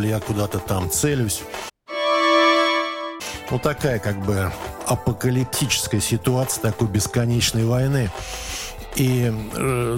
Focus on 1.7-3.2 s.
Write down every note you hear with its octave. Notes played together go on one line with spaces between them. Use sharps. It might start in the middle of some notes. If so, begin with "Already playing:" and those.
E4 D5 C#6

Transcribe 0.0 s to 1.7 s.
ли я куда-то там целюсь.